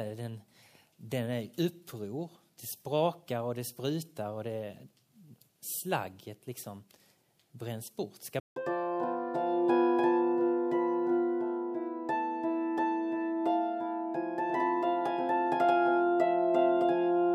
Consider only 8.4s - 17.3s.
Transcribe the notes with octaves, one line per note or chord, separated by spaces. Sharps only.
C5
F3 D5
B3 F4
F3 F5
B3 F4 G#5
F3 G#5 A5
B3 F4
F3 B5
B3 F4
A3
E4
A3 A5
E4
A3 A5
E4
A3 F5
E4
F3 G#5
A5
A3 C4 B5
A5
F3 F5
G#5
A3 C4
A5
F3 G#5
F5
G#5
A3 C4
F3 E5
A3 C4 F5
F5
F3 G#5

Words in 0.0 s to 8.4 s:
det, den, den är i uppror. Det sprakar och det sprutar och det slagget liksom bränns bort, ska